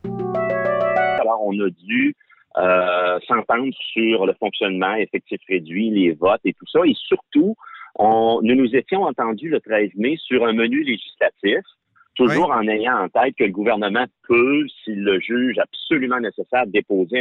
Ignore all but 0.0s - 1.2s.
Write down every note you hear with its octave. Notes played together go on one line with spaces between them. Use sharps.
B2 F#3 A3 G4
F#4
E5
C#5
D5
E5
F#5